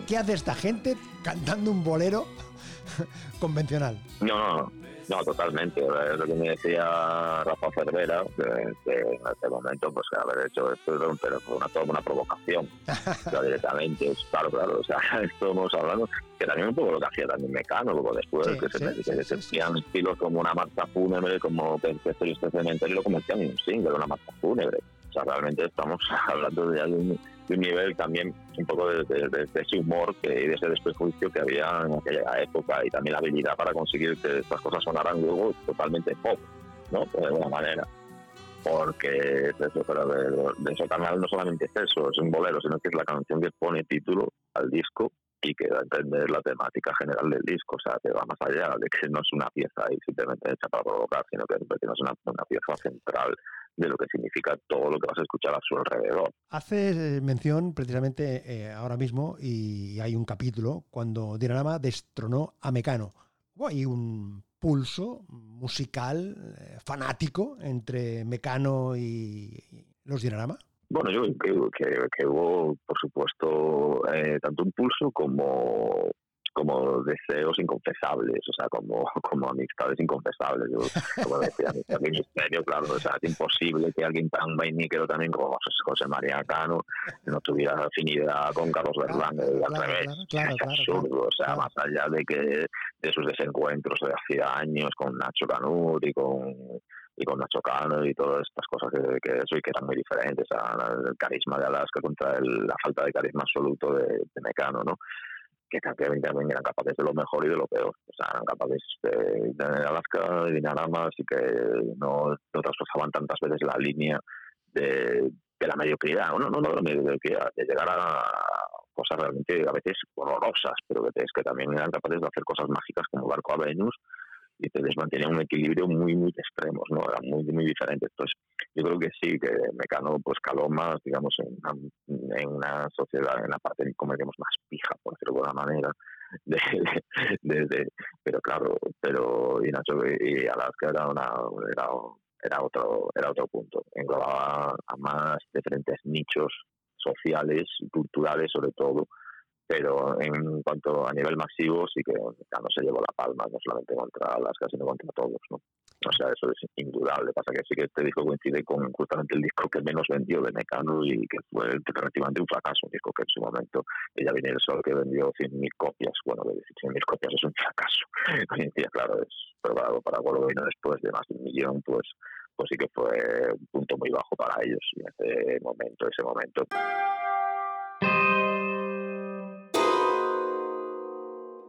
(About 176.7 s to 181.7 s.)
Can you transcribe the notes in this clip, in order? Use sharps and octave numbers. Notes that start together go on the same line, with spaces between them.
G4 F5
G3 C5 D#5
A#3 D#4 F#4 G#4 B4 C5